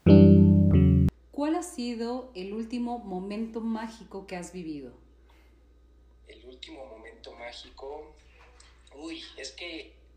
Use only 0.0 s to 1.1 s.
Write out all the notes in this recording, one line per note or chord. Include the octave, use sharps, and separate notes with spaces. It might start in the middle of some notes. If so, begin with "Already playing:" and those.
F#2 E3 G3 D4
E2 C#3 F#3